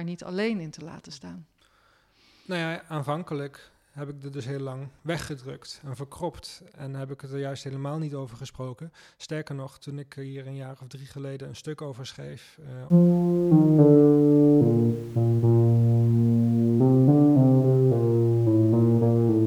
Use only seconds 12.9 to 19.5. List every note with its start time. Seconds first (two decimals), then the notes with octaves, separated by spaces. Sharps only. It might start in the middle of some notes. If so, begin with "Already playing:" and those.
Already playing: F3
13.51 D#3
13.78 D3
14.61 A#2
15.15 A#2
15.42 A#2
16.80 C3
17.08 D3
17.36 C3
17.64 C3
17.91 A#2
18.46 A2
18.73 A#2
19.01 A#2
19.29 A2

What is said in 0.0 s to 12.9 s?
niet alleen in te laten staan? Nou ja, aanvankelijk heb ik er dus heel lang weggedrukt en verkropt. En heb ik het er juist helemaal niet over gesproken. Sterker nog, toen ik hier een jaar of drie geleden een stuk over schreef eh,